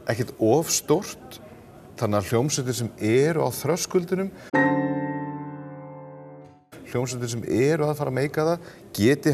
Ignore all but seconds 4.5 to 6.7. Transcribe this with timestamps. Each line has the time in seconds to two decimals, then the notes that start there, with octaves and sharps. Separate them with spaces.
4.53 F#2 D3 C5 A5 A#6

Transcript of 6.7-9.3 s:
hljómsveitir sem eru að fara að meika það, geti